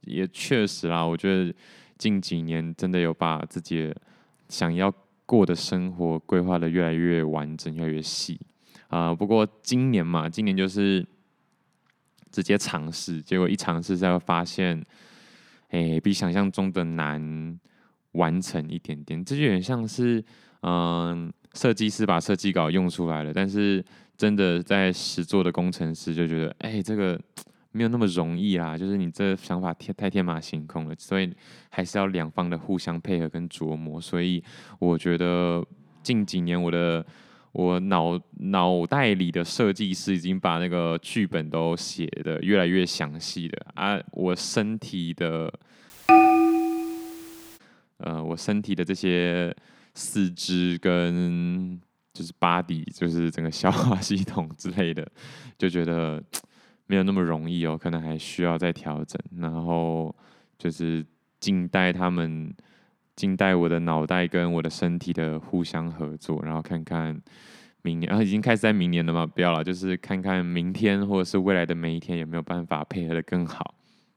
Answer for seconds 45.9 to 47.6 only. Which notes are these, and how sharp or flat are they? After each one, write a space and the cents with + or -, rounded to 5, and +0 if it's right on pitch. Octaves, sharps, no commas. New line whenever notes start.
E4 +0 F#5 +25